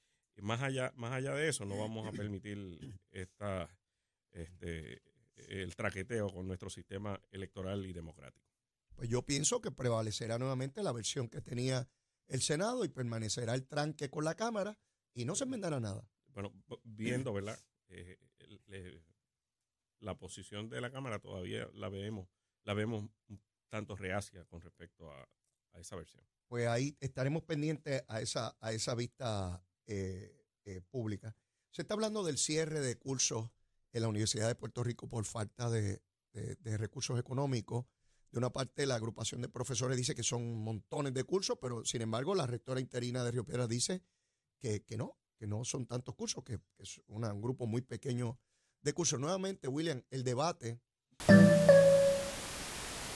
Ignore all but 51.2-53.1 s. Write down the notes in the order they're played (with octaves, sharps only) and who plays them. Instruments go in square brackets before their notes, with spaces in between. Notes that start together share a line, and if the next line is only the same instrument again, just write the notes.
[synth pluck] A2 E3 G3 D5
C#5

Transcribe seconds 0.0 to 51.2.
Y más allá, más allá de eso, no vamos a permitir esta, este, el traqueteo con nuestro sistema electoral y democrático. Pues yo pienso que prevalecerá nuevamente la versión que tenía el Senado y permanecerá el tranque con la Cámara y no se enmendará nada. Bueno, viendo, ¿verdad? Eh, le- la posición de la Cámara todavía la vemos, la vemos un tanto reacia con respecto a, a esa versión. Pues ahí estaremos pendientes a esa, a esa vista eh, eh, pública. Se está hablando del cierre de cursos en la Universidad de Puerto Rico por falta de, de- recursos económicos. De una parte, la agrupación de profesores dice que son montones de cursos, pero sin embargo, la rectora interina de Río Piedras dice que, que no, que no son tantos cursos, que, es un grupo muy pequeño de cursos. Nuevamente, William, el debate